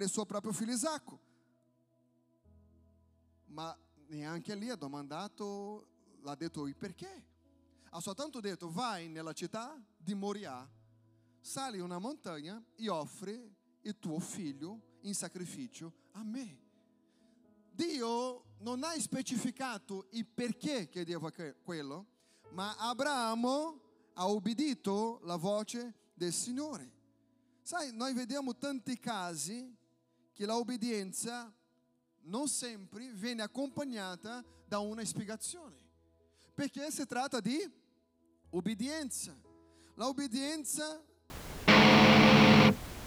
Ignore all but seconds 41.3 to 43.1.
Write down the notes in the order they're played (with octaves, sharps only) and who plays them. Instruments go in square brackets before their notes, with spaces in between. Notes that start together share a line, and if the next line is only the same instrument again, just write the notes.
[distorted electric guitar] D2 G#2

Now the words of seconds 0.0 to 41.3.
il suo proprio figlio Isacco, ma neanche lì ha domandato, l'ha detto il perché. Ha soltanto detto vai nella città di Moria, sali una montagna e offri il tuo figlio in sacrificio a me. Dio non ha specificato il perché chiedeva quello, ma Abramo ha obbedito la voce del Signore. Sai, noi vediamo tanti casi che l'obbedienza non sempre viene accompagnata da una spiegazione, perché si tratta di obbedienza. L'obbedienza,